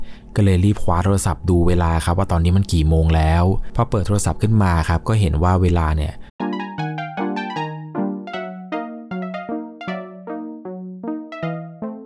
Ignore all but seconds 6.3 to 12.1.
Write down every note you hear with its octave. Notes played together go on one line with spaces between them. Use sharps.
G3 A#3 D4 F4 G#5 A#5
B5
G#5 A#5
D#3 F#5 G#5
F5 G5
G3 A#3 D4 F4 F#5 G#5
G5 A5
B5
D#3 G#5 A#5
G3 A#3 D4 F4
F5
F#3 E5 F#5
A#3 D#4 D#5 F5
F#3 F5
E5
D#5 F5
A#3 D#4
F5
F#3 D5 E5
A#3 D#4
F#3
A#3 D#4
E5
E3 D#5 F5
A3 C4